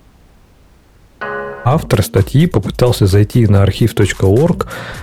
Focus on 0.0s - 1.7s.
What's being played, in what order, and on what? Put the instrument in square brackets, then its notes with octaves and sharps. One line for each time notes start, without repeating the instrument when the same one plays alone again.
[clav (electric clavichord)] C#2 A#2 G#3 [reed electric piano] F#6